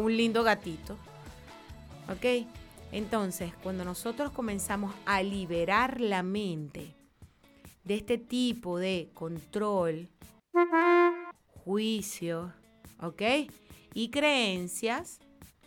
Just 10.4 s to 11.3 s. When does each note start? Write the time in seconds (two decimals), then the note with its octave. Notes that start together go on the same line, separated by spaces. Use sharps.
10.54 F4
10.71 E4
10.82 F4